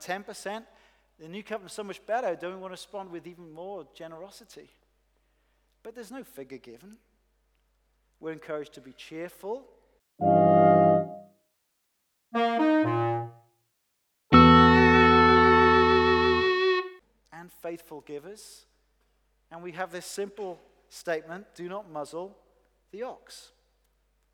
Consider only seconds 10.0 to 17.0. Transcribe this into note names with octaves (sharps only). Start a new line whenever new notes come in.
G2 E3 F3 C#4 D#5 F5
A#3
D#4
A#2
E2 B3 F#4 A4 E6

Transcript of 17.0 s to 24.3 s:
and faithful givers. And we have this simple statement do not muzzle the ox.